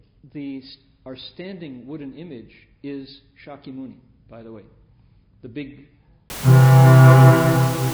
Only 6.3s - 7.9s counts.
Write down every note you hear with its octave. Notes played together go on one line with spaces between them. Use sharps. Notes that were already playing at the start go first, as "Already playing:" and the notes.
C3 E3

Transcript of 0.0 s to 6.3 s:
the, our standing wooden image is Shakyamuni, by the way. The big